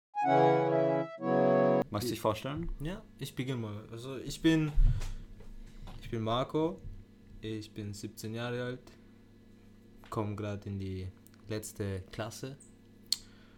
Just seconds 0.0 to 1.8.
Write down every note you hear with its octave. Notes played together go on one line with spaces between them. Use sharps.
G#5
C#3 E3 C#4 E4 F#5
C#5
E5
C#3 F#3 B3 E4 C#5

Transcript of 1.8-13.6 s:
Magst du dich vorstellen? Ja, ich beginne mal. Also ich bin ich bin Marco, ich bin 17 Jahre alt, komme gerade in die letzte Klasse